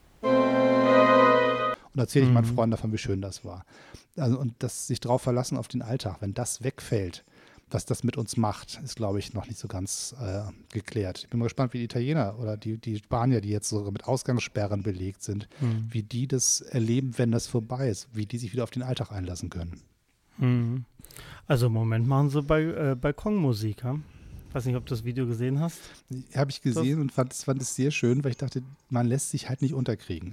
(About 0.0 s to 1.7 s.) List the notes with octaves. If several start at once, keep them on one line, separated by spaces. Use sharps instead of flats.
B2 A3 C4 C5
B4 D#5